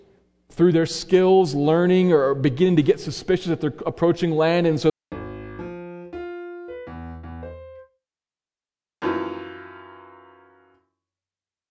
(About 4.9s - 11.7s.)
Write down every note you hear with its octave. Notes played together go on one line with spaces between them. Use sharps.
G#1
F3
F4
B4
E2
E2
C5
F#2 E3 F3 D#4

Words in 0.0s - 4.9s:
through their skills, learning, or beginning to get suspicious that they're approaching land, and so